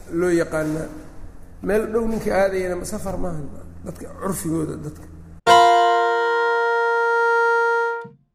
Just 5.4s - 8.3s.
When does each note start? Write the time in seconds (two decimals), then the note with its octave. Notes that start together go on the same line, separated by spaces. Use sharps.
5.47 F4 A#4 C5 B5